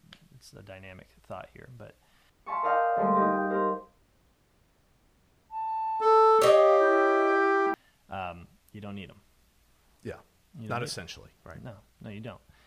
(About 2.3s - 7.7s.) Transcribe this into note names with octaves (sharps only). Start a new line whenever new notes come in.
E5 F5 G#5 A5 C6 C#6
A#4 D5 D#5 F5 G5 D6
D2 G3 G#3 C6
D#4 G4 D#5
G5
G4 A#4 C5
A5
A4
G4 C#5 D#5 F5 G5
E4 G5 G6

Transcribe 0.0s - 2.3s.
it's a dynamic thought here, but